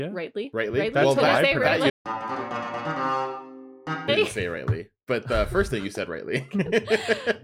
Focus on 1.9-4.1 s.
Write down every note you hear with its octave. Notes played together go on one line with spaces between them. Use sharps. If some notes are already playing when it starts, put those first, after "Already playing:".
A2
A2
C3
A#2
A#2
A#2
A#2
D#3
C3
D#3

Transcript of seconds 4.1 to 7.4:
you didn't say rightly, but the first thing you said rightly.